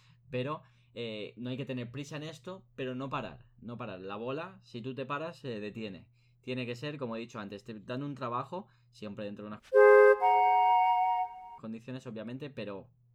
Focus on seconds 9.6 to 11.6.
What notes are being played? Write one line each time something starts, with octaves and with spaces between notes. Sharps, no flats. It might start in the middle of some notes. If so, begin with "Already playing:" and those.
G#4 C5
F#5 A#5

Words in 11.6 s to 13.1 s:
condiciones, obviamente, pero